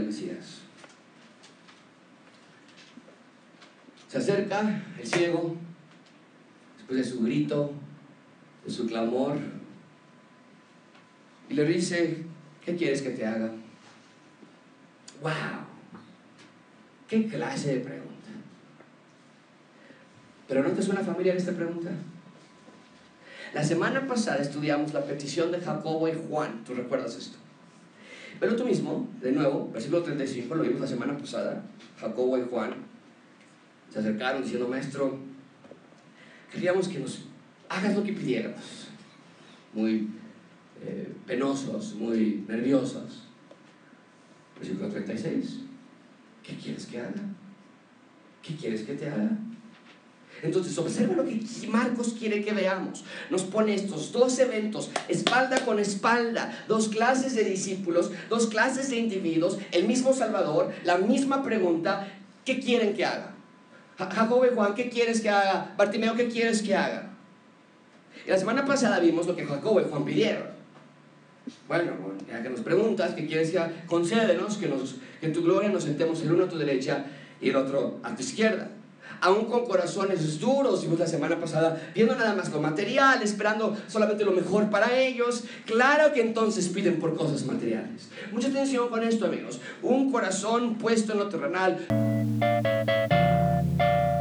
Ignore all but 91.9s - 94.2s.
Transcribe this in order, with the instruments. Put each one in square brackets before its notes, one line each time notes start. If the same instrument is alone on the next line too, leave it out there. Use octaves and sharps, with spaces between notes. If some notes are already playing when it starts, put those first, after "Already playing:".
Already playing: [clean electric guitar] A#2 A3 D4 C#5 E5
D5 F5
C#5 E5
C#5 E5
E2 C#3 F3 D5 F5
D5 F5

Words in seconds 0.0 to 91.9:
Mesías. Se acerca el ciego, después de su grito, de su clamor, le dice, ¿qué quieres que te haga? ¡Wow! ¿Qué clase de pregunta? ¿Pero no te suena familiar esta pregunta? La semana pasada estudiamos la petición de Jacobo y Juan. ¿Tú recuerdas esto? Pero tú mismo, de nuevo, versículo 35, lo vimos la semana pasada. Jacobo y Juan se acercaron diciendo, maestro, queríamos que nos hagas lo que pidiéramos. Muy eh, penosos, muy nerviosos. Versículo 36. ¿Qué quieres que haga? ¿Qué quieres que te haga? Entonces, observa lo que Marcos quiere que veamos. Nos pone estos dos eventos, espalda con espalda, dos clases de discípulos, dos clases de individuos, el mismo Salvador, la misma pregunta, ¿qué quieren que haga? Jacob y Juan, ¿qué quieres que haga? Bartimeo, ¿qué quieres que haga? Y la semana pasada vimos lo que Jacob y Juan pidieron. Bueno, ya que nos preguntas, que quieres que concédenos que, en tu gloria nos sentemos el uno a tu derecha y el otro a tu izquierda. Aún con corazones duros, vimos la semana pasada, viendo nada más lo material, esperando solamente lo mejor para ellos. Claro que entonces piden por cosas materiales. Mucha atención con esto, amigos. Un corazón puesto en lo terrenal